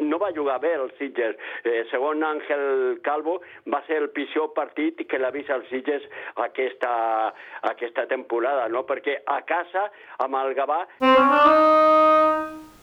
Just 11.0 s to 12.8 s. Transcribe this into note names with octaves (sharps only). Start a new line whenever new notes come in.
C4
C#4
D4
D#4